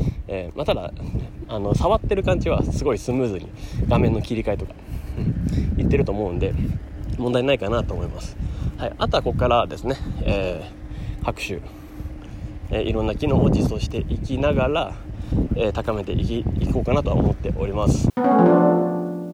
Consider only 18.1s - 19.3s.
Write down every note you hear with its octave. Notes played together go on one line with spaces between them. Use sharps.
B3
C#4
A3
F3
D4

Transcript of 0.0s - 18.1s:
えー、まあ、ただ、あの、触ってる感じはすごいスムーズに画面の切り替えとか、うん、言ってると思うんで、問題ないかなと思います。はい。あとはここからですね、えー、拍手、えー、いろんな機能を実装していきながら、えー、高めていきいこうかなとは思っております。